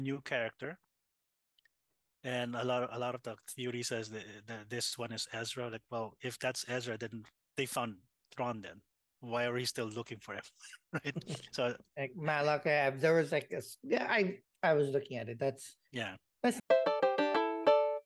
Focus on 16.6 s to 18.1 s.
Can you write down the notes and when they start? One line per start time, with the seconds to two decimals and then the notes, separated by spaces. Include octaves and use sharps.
16.70 C5 E5
16.86 A4 D5
17.02 G4 C5
17.18 D4 G4
17.34 E4 A4
17.67 A4 D5